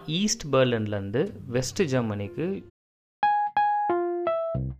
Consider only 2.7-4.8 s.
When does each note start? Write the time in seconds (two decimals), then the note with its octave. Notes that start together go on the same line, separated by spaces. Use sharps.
3.23 G#5
3.57 G#5
3.90 F4
4.27 E5
4.55 C2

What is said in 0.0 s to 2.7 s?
ஈஸ்ட் பேர்லின்லேருந்து west ஜெர்மனிக்கு